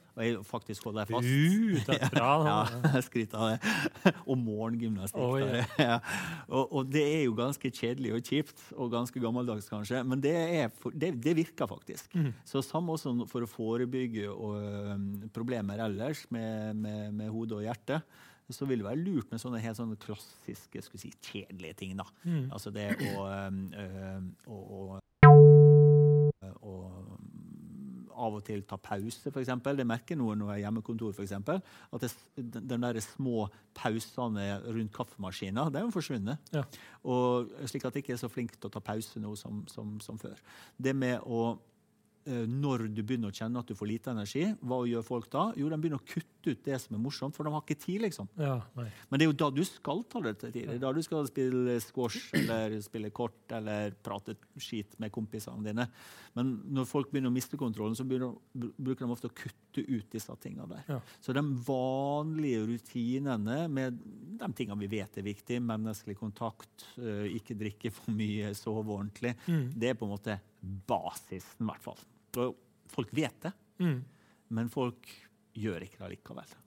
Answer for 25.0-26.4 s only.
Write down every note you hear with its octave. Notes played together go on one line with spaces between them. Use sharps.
D3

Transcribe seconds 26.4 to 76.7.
å av og til ta pause, f.eks. Det merker noen når jeg er hjemmekontor. For eksempel, at det, den der små pausene rundt kaffemaskina de er jo forsvunnet. Ja. Og slik at jeg ikke er så flink til å ta pause nå som, som, som før. Det med å når du begynner å kjenne at du får lite energi, hva gjør folk da? Jo, de begynner å kutte ut det som er morsomt, for de har ikke tid, liksom. Ja. Men det er jo da du skal ta deg til tid. Det er da du skal spille squash eller spille kort eller prate skit med kompisene dine. Men når folk begynner å miste kontrollen, så begynner, bruker de ofte å kutte ut disse tingene der. Ja. Så de vanlige rutinene med de tingene vi vet er viktig, menneskelig kontakt, eh, ikke drikke for mye, sove ordentlig, Mm. det er på en måte basisen, i hvert fall. Og folk vet det, Mm. men folk gjør ikke det likevel.